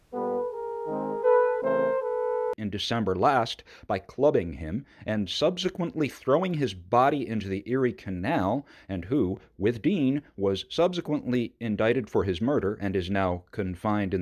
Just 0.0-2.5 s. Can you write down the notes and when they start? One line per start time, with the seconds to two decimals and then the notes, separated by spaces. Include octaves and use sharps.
0.12 A#2 G3 B3 A4 B4
0.49 G#4 A#4
0.87 D#3 G#3 C4
1.24 A4 B4
1.61 C#3 E3 A3 C4 A#4 C5
1.99 A4 B4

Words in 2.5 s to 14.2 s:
in December last by clubbing him and subsequently throwing his body into the Erie Canal, and who, with Dean, was subsequently indicted for his murder and is now confined in